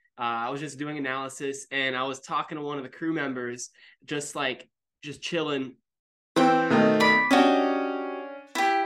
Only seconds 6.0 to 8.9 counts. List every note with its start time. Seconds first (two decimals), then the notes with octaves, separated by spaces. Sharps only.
6.36 E3 C4 C5 G5
6.70 B2 D#3 A3
7.00 D5 B5
7.31 C#4 D4 F#4 G4 D#5
8.55 E4 G4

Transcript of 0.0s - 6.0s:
Uh, I was just doing analysis and I was talking to one of the crew members, just like just chilling.